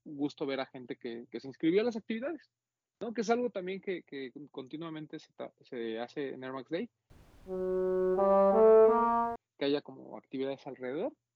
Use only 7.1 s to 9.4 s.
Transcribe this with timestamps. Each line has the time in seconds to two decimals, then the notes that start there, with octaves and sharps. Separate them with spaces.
7.48 F#3
8.17 G3
8.53 A3
8.88 A#3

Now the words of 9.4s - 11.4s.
que haya como actividades alrededor,